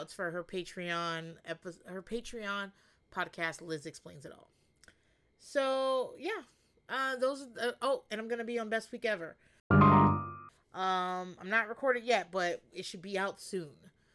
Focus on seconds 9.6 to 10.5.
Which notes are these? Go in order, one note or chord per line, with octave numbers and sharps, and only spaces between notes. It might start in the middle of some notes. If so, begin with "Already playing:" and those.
G2 D3 G#3 D6 F6
C6 D#6
A#5 D6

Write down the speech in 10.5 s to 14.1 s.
Um, I'm not recorded yet, but it should be out soon.